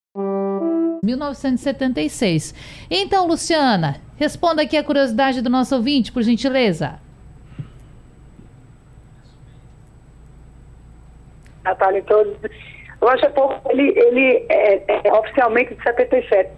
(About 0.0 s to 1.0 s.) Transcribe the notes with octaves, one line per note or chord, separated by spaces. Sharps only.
G3
E4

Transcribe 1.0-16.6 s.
1976. Então, Luciana, responda aqui a curiosidade do nosso ouvinte, por gentileza. Natália todos. Acho pouco, ele, ele é, é, oficialmente de 77.